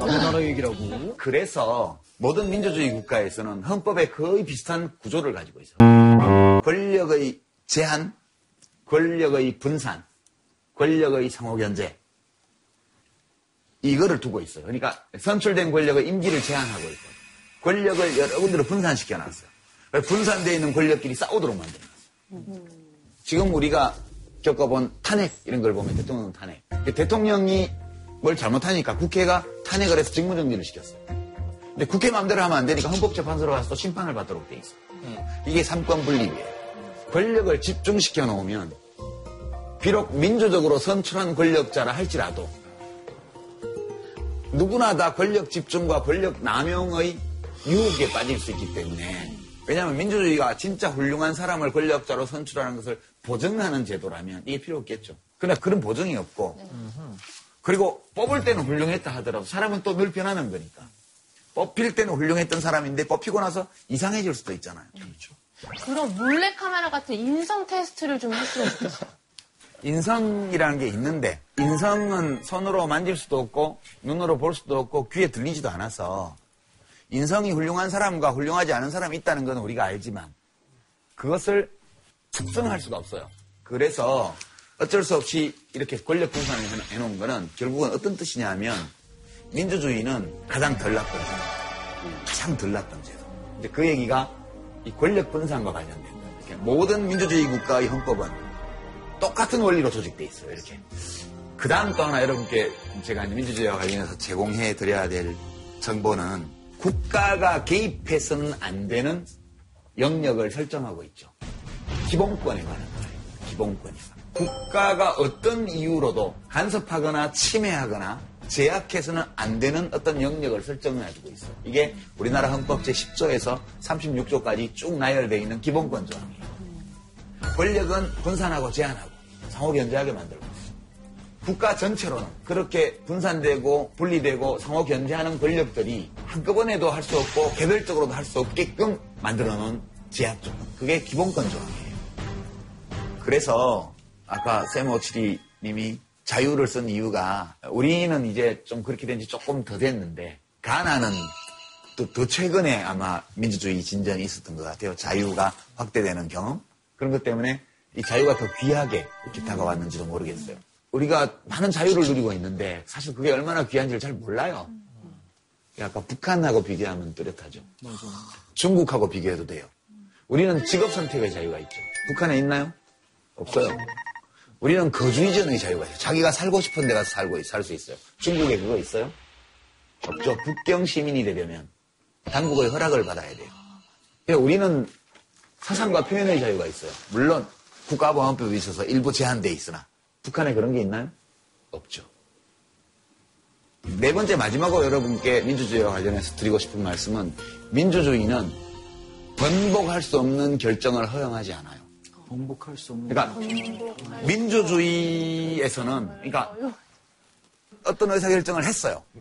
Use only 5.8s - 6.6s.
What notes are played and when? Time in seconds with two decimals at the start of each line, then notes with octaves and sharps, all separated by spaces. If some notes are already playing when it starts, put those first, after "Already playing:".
Already playing: A#2
6.22 G2